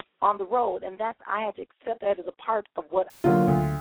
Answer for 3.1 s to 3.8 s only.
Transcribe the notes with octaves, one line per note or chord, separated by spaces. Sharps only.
D3 F#3 A#3 F4
D2